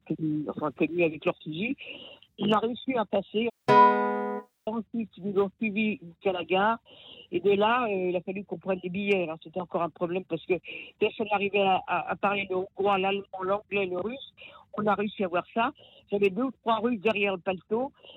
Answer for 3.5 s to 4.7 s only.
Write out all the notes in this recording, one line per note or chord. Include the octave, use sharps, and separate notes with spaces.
G#3 B3